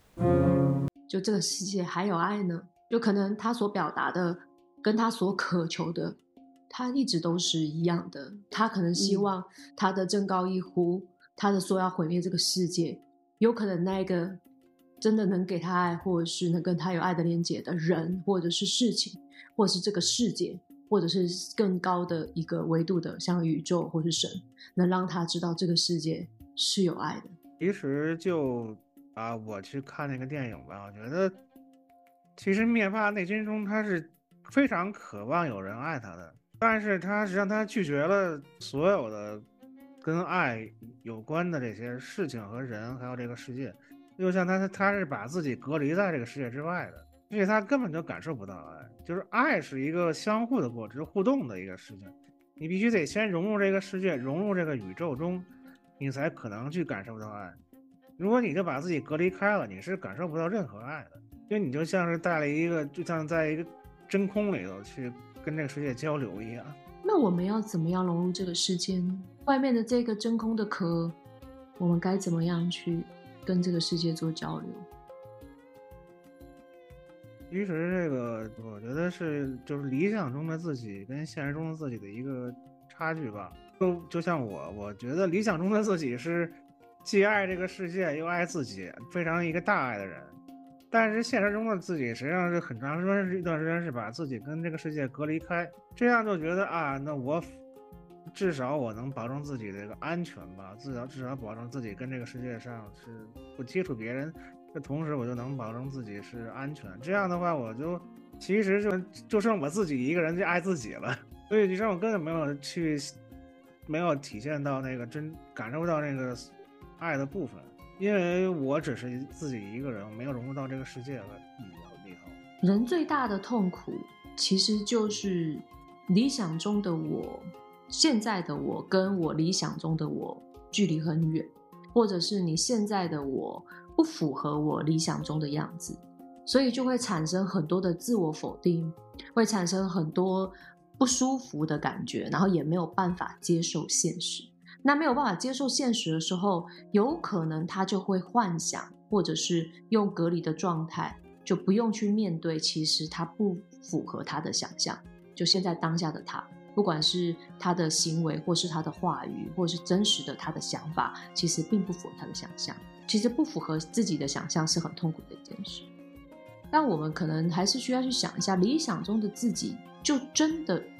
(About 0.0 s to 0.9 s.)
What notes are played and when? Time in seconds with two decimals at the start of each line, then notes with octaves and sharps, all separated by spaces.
0.20 F2 C#3 F3